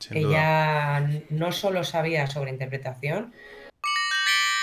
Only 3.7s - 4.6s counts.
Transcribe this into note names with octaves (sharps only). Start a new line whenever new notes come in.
D6 C#7 F#7
A#6
G6 A#6 F#7
A6 B6 C#7 D7 G7